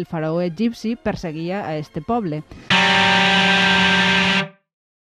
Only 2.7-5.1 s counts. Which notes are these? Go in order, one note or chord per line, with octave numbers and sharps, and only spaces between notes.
F#3 G3